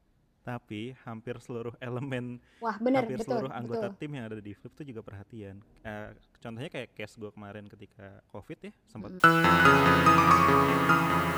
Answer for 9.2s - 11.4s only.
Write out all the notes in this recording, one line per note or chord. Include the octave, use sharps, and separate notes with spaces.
E3 E6 F#6
F2
F#6
C#3 D#6 F6
F2
E3 D#6
D6
F2 C#6 D#6
C#3
F2
E3 D#6 F6
F2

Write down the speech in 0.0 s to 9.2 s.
tapi hampir seluruh elemen, wah bener hampir betul seluruh anggota betul tim yang ada di Flip tuh juga perhatian. Eh, contohnya kayak case gue kemarin ketika COVID ya sempat Mm-mm.